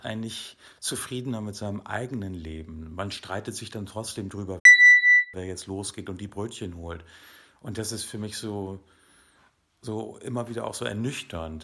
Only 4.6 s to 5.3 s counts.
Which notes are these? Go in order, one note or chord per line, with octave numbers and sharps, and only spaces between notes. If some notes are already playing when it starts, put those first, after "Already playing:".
B6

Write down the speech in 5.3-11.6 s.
wer jetzt losgeht und die Brötchen holt. Und das ist für mich so, so immer wieder auch so ernüchternd,